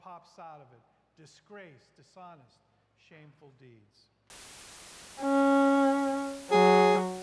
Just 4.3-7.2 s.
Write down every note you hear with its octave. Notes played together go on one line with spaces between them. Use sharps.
C#4
F#3 G#4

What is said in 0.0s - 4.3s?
pops out of it disgrace, dishonest, shameful deeds.